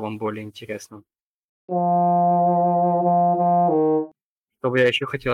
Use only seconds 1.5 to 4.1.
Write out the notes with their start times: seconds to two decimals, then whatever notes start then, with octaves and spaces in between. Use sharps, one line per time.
1.71 F3
3.03 F3
3.36 F3
3.68 D#3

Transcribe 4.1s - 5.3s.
Что бы я еще хотел